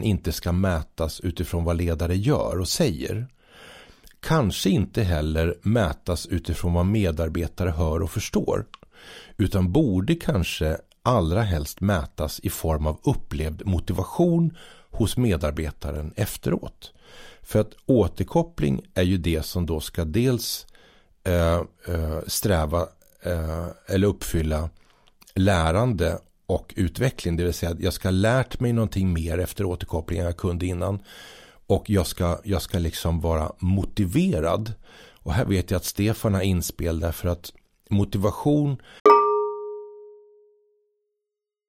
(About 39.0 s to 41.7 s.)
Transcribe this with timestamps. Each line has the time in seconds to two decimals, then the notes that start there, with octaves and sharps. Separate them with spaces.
39.06 G#4 A#5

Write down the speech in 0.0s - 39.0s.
inte ska mätas utifrån vad ledare gör och säger. Kanske inte heller mätas utifrån vad medarbetare hör och förstår. Utan borde kanske allra helst mätas i form av upplevd motivation hos medarbetaren efteråt. För att återkoppling är ju det som då ska dels eh, eh, sträva eh, eller uppfylla lärande och utveckling. Det vill säga att jag ska ha lärt mig någonting mer efter återkopplingen jag kunde innan. Och jag ska, jag ska liksom vara motiverad. Och här vet jag att Stefan har inspel därför att motivation